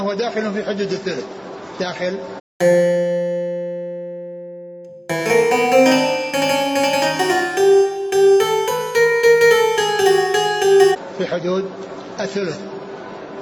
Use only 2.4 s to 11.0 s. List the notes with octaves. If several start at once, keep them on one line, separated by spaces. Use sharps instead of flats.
F3
E3
A3
A#3
B3
C4
D#4
D4
C#4
D4
C#4
C#4
D4
C#4
D#4
F#4
F4
G4
G4
A4
B4
A#4
A#4
A#4
A4
G#4
G4
F#4
G#4
G4
F#4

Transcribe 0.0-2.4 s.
هو داخل في حدود الثلث داخل